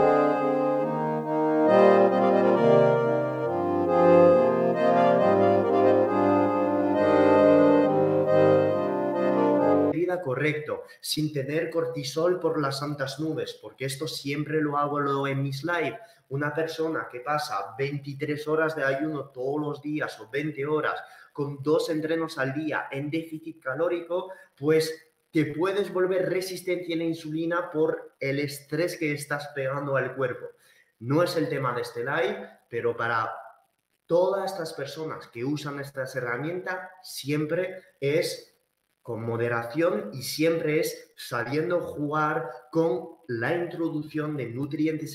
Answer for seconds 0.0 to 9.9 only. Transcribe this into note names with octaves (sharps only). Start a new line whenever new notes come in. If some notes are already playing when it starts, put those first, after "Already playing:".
Already playing: D3 G#3 C4 G#4 C5
D3 G#3 C4
D#3 A#3 D#4
D#3 A#3 D#4
A#2 G3 C4 F4 C5 D#5
A#2 G3 C4 F4 C5 D#5
D5 F5
C5 D#5
A#4 D5
C3 D#3 A#3 A#4 D5
C3 D#3 A#3
G2 F3 C4 F4
G2 F3 C4 F4 G#4 C5
C3 F3 A#3 F4
C3 F3 A#3 F4 C5 D#5
D5 F5
G#2 G3 C4 F4 C5 D#5
D5 F5
G#2 G3 C4 F4 A#4 D5
D5 F5
C5 D#5
G#2 G3 D4 F4 G#4 C5
G#2 G3 D4 F4
G2 D#3 G#3 D4 C5 D#5
G2 D#3 G#3 D4
G#2 D#3 G3 C4
G#2 D#3 G3 C4 C5 D#5
C3 G3 D4 F4
C3 G3 D4 F4 C5 D#5
A#4 D5
G2 D3 G#3 G#4 C5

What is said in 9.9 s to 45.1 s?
vida correcto, sin tener cortisol por las santas nubes, porque esto siempre lo hago en mis live. Una persona que pasa 23 horas de ayuno todos los días o 20 horas con dos entrenos al día en déficit calórico, pues te puedes volver resistente a la insulina por el estrés que estás pegando al cuerpo. No es el tema de este live, pero para todas estas personas que usan estas herramientas, siempre es con moderación y siempre es sabiendo jugar con la introducción de nutrientes